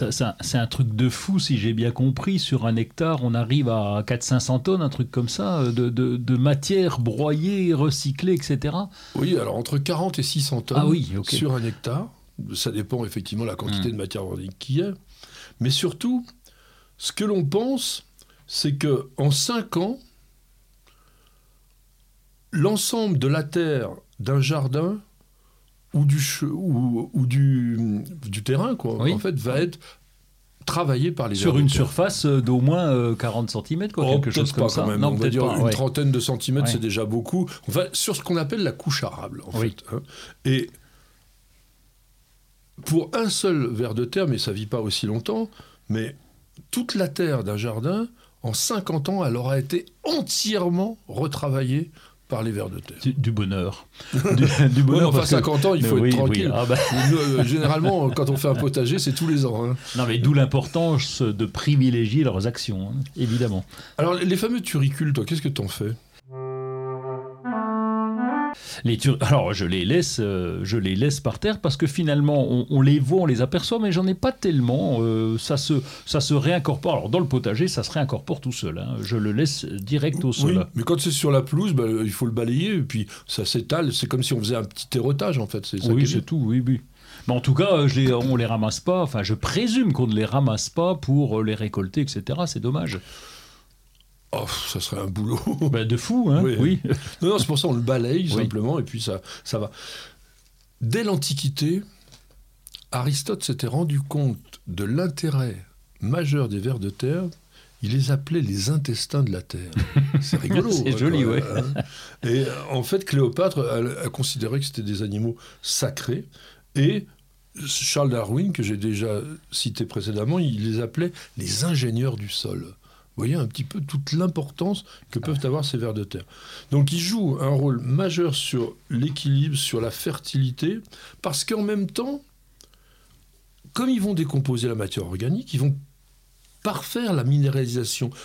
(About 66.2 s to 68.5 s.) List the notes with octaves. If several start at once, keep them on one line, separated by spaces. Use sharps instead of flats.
C3
B3
A3
B3
D4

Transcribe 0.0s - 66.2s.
c'est un truc de fou, si j'ai bien compris. Sur un hectare, on arrive à 400-500 tonnes, un truc comme ça, euh, de, de, matière broyée, recyclée, etc. Oui, alors entre 40 et 600 tonnes ah sur un hectare. Ça dépend effectivement de la quantité hmm. de matière organique qu'il y a. Mais surtout, ce que l'on pense, c'est que en 5 ans, l'ensemble de la terre d'un jardin ou du, ou, du, du terrain, quoi, en fait, va être travaillé par les Sur une surface euh, d'au moins 40 euh, cm, quoi, quelque chose comme ça. Non, on va dire une trentaine de centimètres, c'est déjà beaucoup. Enfin, sur ce qu'on appelle la couche arable, en fait. Hein. Et pour un seul ver de terre, mais ça vit pas aussi longtemps, mais toute la terre d'un jardin, en 50 ans, elle aura été entièrement retravaillée par les vers de terre. Du, bonheur. Du, bonheur. enfin, 50 ans, il faut être tranquille. Ah bah. euh, généralement, quand on fait un potager, c'est tous les ans. Hein. Non, mais d'où l'importance de privilégier leurs actions, hein, évidemment. Alors, les fameux turicules, toi, qu'est-ce que tu en fais?